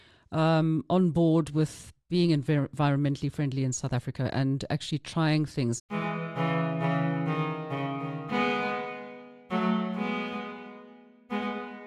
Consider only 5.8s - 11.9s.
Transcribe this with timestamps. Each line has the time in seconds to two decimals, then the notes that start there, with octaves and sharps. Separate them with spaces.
5.91 E3 G#3
6.36 C#3 E3
6.80 C#3 E3
7.26 D#3
7.71 C#3
8.01 D#3
8.30 G#3 B3
9.51 F#3 A3
9.95 G#3 B3
11.30 G#3 B3